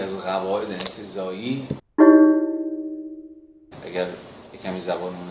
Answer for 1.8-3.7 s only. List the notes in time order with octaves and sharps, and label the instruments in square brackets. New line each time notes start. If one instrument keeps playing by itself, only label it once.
[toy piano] D#4 E4 F#4 G4 C#5 D#5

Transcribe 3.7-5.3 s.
اگر کمی زبانمون